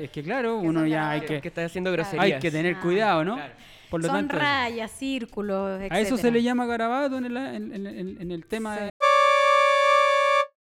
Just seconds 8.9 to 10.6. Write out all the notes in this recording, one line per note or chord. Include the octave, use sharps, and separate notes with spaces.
C#5 D5 D6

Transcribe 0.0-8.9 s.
Es que claro, uno ya hay que, que está haciendo groserías. hay que tener Ah. cuidado, ¿no? Claro. Por lo Son tanto, rayas, círculos, etc. a eso se le llama garabato en el, en- en- en- en el tema Sí.